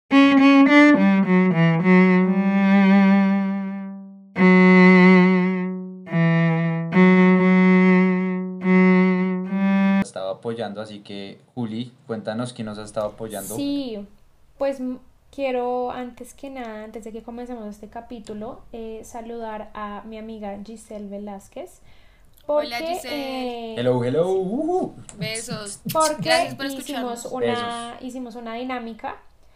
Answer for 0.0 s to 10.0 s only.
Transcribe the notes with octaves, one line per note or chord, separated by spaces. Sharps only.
C#4
C#4
D4
G3
F#3
E3
F#3
G3
F#3
E3
F#3
F#3
F#3
G3